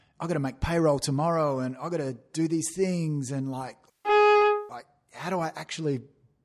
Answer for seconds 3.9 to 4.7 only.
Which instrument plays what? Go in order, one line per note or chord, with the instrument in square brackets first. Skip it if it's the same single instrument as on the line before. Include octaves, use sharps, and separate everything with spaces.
[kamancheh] G#4